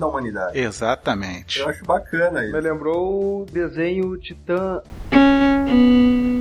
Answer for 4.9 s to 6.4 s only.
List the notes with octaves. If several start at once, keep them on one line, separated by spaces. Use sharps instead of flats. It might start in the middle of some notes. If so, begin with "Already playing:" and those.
C#4
B3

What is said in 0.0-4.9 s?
da humanidade. Exatamente. Eu acho bacana Me isso. lembrou o desenho Titã